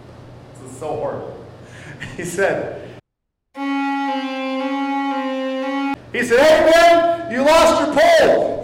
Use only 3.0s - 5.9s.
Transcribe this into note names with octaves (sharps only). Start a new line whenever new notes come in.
C#4
C4
C#4
C4
C#4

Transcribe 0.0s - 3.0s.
this is so horrible. He said,